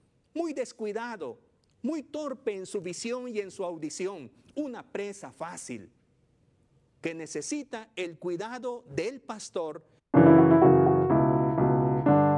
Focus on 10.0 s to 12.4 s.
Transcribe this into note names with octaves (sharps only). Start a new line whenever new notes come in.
F#2 C#3 E3 D4
E4
F#4
E4
F#2 C#3 E3 F#4
F#4
C#2 B2 E4
C#2 B2
G2 D3 D4